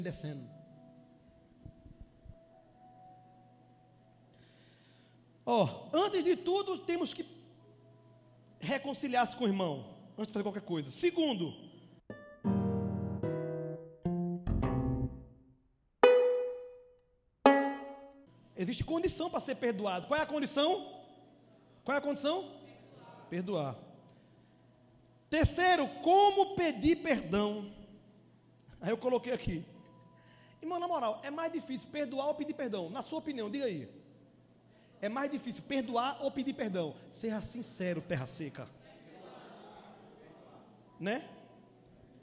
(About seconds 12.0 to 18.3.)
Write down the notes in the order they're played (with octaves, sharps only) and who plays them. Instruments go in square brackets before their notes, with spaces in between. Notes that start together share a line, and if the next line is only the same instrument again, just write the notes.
[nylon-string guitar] D5
F#2 A#2 D#3 G3 A#3
D#3 E4 F#4 B4
[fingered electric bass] F3
F1 C2
D1 B1 C3
[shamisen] B4
C#4